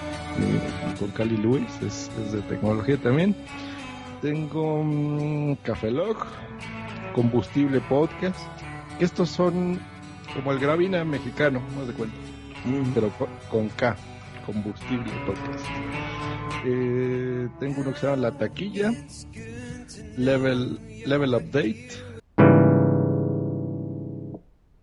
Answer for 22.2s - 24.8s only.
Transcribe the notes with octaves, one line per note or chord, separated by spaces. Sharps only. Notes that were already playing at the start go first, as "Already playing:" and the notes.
G#2 C#3 E3 G3 A#3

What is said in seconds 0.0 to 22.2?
con Cali Luis, es, es de tecnología también. Tengo mm, Café Log, Combustible Podcast. Estos son como el Gravina mexicano, no de cuenta. Pero con, con K, Combustible Podcast. Eh, tengo uno que se llama La Taquilla, Level, Level Update,